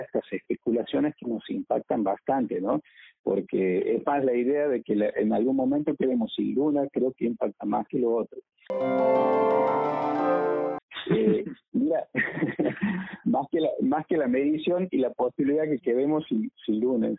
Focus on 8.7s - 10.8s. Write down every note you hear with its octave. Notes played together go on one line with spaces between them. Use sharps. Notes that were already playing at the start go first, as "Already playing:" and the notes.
Already playing: G3 C5 D5
C3 F5
A3 A5
D3 G5
D3 C5
D3 A#4
D3 A4
D3 E5
D3 E5
F3 G5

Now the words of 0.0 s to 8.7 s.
estas especulaciones que nos impactan bastante, ¿no? porque es más la idea de que en algún momento queremos sin luna, creo que impacta más que lo otro.